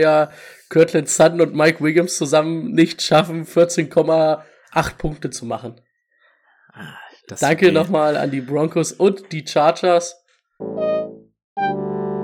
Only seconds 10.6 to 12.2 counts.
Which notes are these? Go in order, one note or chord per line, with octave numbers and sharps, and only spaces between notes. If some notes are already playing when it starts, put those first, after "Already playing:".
Already playing: A1 A2 G3
D#5
D2 D3 G3 G5